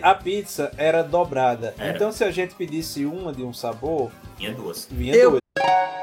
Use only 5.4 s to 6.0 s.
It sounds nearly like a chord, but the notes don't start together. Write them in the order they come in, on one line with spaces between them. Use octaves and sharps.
C#5 G5 A#5 F#5